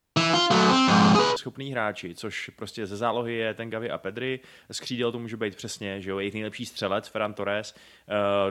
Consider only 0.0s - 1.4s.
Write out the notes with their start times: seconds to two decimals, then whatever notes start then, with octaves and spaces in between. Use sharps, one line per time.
0.17 E3
0.34 F4
0.51 F#3 A3
0.70 C4
0.88 F2 G#2
1.15 G#4 B4